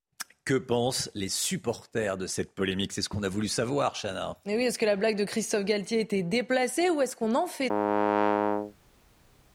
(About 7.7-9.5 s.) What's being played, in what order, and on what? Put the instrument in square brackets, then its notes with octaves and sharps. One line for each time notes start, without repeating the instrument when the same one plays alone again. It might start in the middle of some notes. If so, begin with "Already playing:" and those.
Already playing: [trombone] G#2